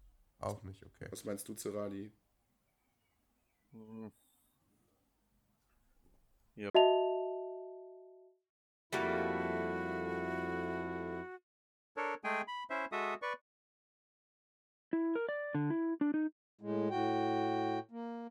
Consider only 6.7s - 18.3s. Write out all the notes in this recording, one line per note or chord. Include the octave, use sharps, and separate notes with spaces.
F#4 D#5 E5 A5 F7
F2 G3 A3 A#3 E4 F#4
D4 A4 A#4 C#5
G#3 A3 G#4 G5 G#5
B5
C#4 E4 C5 E5
G#3 F#4 A4 E5 D#6
B4 D5 C#6
E4
A#4
D5
D3
E4
D4
D#4
A2 G#3
A2 F#4 G5
A#3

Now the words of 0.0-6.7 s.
Auch nicht, okay. Was meinst du, Zerali? Ja,